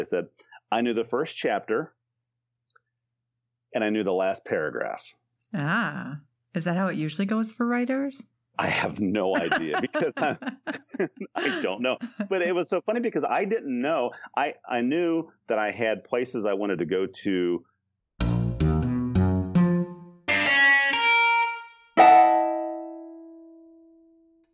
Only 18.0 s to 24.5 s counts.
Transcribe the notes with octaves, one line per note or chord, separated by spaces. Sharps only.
A#1
D#2
B2
F#2
F3
G2
C#4
A#4
E4 D#5 F#5 A5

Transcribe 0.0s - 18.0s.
I said, I knew the first chapter, and I knew the last paragraph. Ah, is that how it usually goes for writers? I have no idea because I, don't know. But it was so funny because I didn't know. I, I knew that I had places I wanted to go to